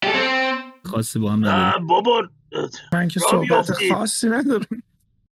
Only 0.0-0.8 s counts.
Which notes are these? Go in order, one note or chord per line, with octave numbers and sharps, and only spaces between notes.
G4
A4
C4